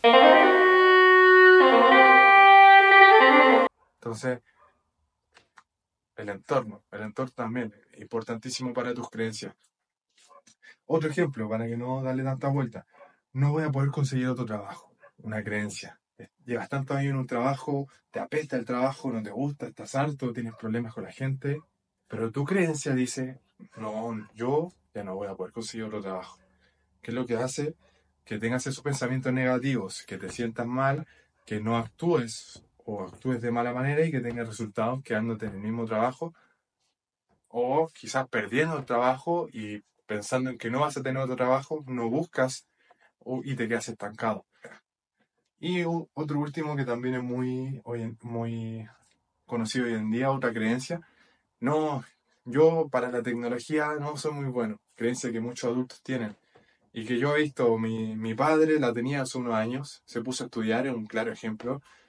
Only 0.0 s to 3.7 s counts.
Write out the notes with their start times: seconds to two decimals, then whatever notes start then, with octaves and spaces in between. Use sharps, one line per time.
0.04 A#3
0.13 C4
0.23 D#4
0.33 G4
0.43 F#4
1.61 C4
1.72 A#3
1.82 C4
1.91 G4
2.80 G4
2.91 G4
3.01 G4
3.10 A4
3.20 C4
3.30 D4
3.40 C4
3.50 A#3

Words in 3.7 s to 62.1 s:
Entonces, el entorno, el entorno también, importantísimo para tus creencias. Otro ejemplo, para que no darle tanta vuelta, no voy a poder conseguir otro trabajo, una creencia. Llevas tanto años en un trabajo, te apesta el trabajo, no te gusta, estás harto, tienes problemas con la gente, pero tu creencia dice, no, yo ya no voy a poder conseguir otro trabajo. ¿Qué es lo que hace? Que tengas esos pensamientos negativos, que te sientas mal, que no actúes o actúes de mala manera y que tengas resultados quedándote en el mismo trabajo o quizás perdiendo el trabajo y pensando en que no vas a tener otro trabajo, no buscas y te quedas estancado. Y otro último que también es muy, muy conocido hoy en día, otra creencia, no, yo para la tecnología no soy muy bueno, creencia que muchos adultos tienen y que yo he visto, mi, mi padre la tenía hace unos años, se puso a estudiar, es un claro ejemplo,